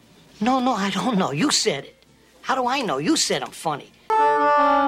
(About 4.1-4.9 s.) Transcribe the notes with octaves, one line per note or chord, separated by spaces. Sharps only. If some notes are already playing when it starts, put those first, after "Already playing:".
Already playing: A4
D4
D4
C#4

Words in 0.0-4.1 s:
No, no, I don't know. You said it. How do I know? You said I'm funny.